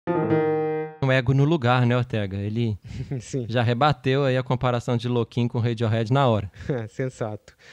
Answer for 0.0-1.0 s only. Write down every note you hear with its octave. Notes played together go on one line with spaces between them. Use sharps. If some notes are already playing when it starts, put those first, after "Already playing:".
F3
D#3
A2
D#3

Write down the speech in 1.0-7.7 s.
o um ego no lugar, né, Ortega? Ele já rebateu aí a comparação de Louquinho com Radiohead na hora. Sensato.